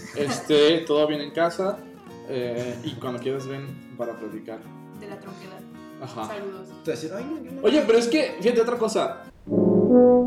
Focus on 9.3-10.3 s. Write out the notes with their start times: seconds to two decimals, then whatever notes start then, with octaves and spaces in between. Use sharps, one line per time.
9.50 A2 F3 F#3 G#3 D4
9.88 B3